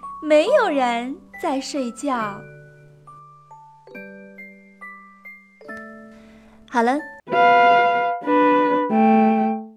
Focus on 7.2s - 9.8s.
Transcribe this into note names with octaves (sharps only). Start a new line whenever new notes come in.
B4 F5
D4 B4
A3 G5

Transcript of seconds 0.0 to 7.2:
没有人在睡觉。好了，